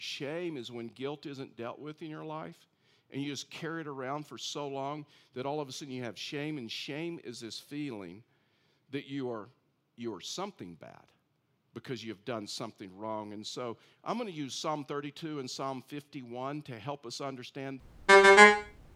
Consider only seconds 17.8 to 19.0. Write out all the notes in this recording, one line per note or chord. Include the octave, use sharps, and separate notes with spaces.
G3
G3
G#3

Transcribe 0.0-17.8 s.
Shame is when guilt isn't dealt with in your life and you just carry it around for so long that all of a sudden you have shame and shame is this feeling that you are you are something bad because you've done something wrong. And so I'm going to use Psalm 32 and Psalm 51 to help us understand